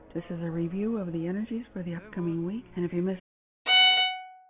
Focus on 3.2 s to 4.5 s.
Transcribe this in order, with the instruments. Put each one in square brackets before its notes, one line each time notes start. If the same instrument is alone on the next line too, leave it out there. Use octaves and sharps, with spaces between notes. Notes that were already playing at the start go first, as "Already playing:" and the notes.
[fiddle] F#5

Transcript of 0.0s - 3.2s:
This is a review of the energies for the upcoming week, and if you miss